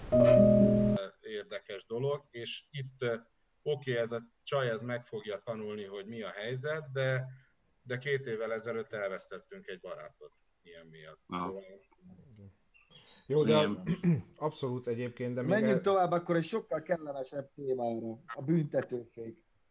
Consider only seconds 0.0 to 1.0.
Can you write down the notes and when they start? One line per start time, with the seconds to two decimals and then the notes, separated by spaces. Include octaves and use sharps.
0.12 B2 D#5
0.20 D5
0.28 D#5
0.36 G#3
0.60 G#3